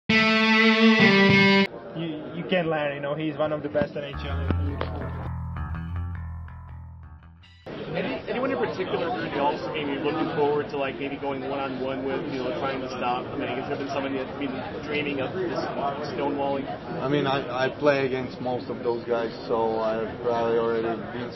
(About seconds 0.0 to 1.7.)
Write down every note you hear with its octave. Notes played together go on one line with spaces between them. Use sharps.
A3
G3
G3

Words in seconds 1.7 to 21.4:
you you can learn. You know, he's one of the best NHL. Any, anyone in particular during the All Star game you're looking forward to like maybe going one on one with, you know, trying to stop? I mean, has there been someone that's been dreaming of this stonewalling? I mean, I, I play against most of those guys, so I've probably already been